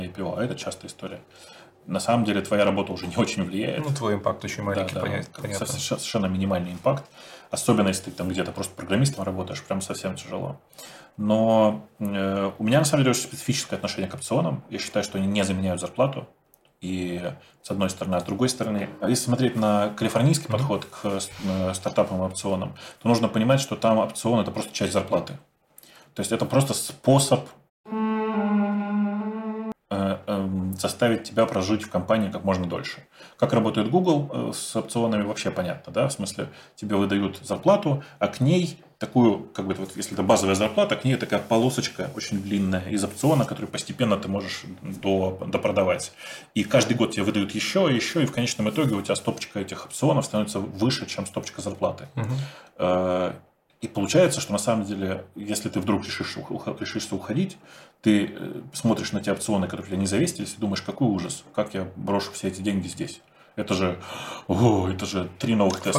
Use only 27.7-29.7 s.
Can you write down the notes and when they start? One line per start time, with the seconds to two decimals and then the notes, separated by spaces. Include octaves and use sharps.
27.88 A3
28.33 G#3
28.77 G#3
29.20 A3